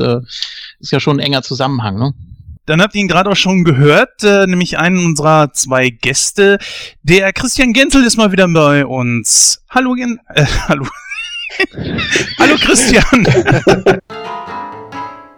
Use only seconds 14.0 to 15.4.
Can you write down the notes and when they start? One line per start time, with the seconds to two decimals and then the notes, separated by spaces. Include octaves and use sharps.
14.10 A3 G#4 F5
14.24 G#3 F4 G4 A#4 B4 D#5
14.46 G3 G#3 A#3 C4 D4
14.72 A2
14.92 C#4 D4 E4 G#4 C5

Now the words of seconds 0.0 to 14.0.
äh, ist ja schon ein enger Zusammenhang, ne? Dann habt ihr ihn gerade auch schon gehört, äh, nämlich einen unserer zwei Gäste. Der Christian Genzel ist mal wieder bei uns. Hallo, Gen äh, hallo. Hallo Christian.